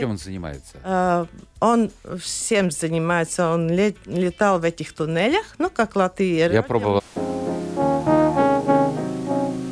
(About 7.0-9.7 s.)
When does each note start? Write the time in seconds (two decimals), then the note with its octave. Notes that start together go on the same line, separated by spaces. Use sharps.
7.16 F#2 F3 G#3 C4 D#4
7.46 F#2 F3 G#3 D#4
7.76 D#2 D#3 A#3 C#4 F4
8.06 D#2 D#3 A#3 D#4 F4
8.36 C3 D#3 G#3 C#4
8.67 C3 D#3 G#3 C#4
8.96 C3 F#3 C4 D#4
9.27 C3 F#3 C4 C#4 D#4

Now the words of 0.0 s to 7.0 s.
чем он занимается? Uh, он всем занимается. Он лет, летал в этих туннелях, ну, как Латвия. Я пробовал